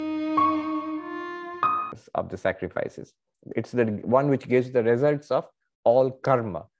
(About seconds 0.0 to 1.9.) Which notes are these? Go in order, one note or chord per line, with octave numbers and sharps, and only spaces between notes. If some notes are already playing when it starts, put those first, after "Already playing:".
Already playing: D#4
C#6
F4
D#6